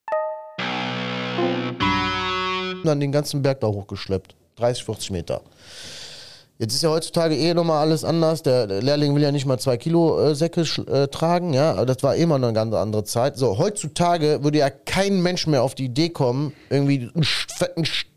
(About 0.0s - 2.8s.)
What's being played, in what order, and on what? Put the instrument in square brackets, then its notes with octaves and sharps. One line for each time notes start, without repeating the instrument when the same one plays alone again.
[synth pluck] D#5 A5
[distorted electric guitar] B1
[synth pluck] C4 F4
[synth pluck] B1 G2 B5 [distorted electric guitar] F#3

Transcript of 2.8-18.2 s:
dann den ganzen Berg da hochgeschleppt. 30, 40 Meter. Jetzt ist ja heutzutage eh nochmal alles anders. Der, Lehrling will ja nicht mal zwei Kilo äh, Säcke äh, tragen, ja. Aber das war immer eine ganz andere Zeit. So, heutzutage würde ja kein Mensch mehr auf die Idee kommen, irgendwie einen fetten